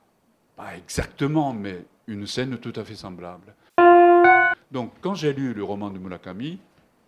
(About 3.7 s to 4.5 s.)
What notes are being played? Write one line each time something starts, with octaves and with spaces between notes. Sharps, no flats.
F4
F#5